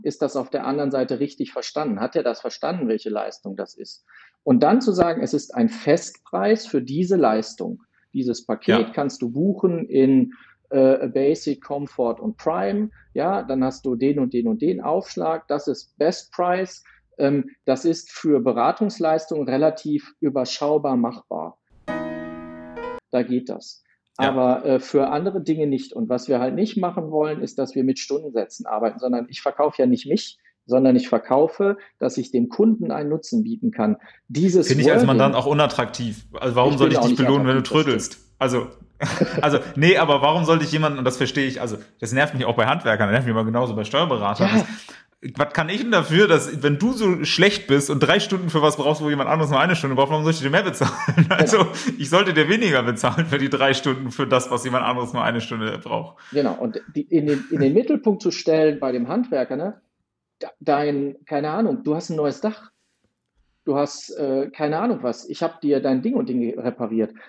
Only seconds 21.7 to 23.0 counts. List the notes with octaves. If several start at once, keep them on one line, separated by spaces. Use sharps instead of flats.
E3 B3 D#4 D#5
A#4
B4